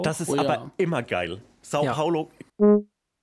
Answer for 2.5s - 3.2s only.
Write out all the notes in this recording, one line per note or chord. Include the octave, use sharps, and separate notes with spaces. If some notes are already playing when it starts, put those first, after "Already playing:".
G#3